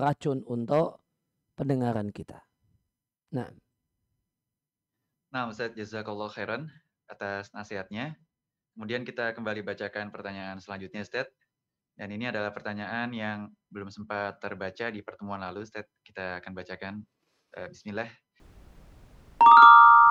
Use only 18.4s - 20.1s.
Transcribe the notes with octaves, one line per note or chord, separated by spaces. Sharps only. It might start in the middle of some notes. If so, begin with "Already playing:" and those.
A#5
D6
D#6
F6
D6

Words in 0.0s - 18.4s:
racun untuk pendengaran kita. Nah. Nah, Ustaz Jazakallah khairan atas nasihatnya. Kemudian kita kembali bacakan pertanyaan selanjutnya, Ustaz. Dan ini adalah pertanyaan yang belum sempat terbaca di pertemuan lalu, Ustaz. Kita akan bacakan. Uh, Bismillah.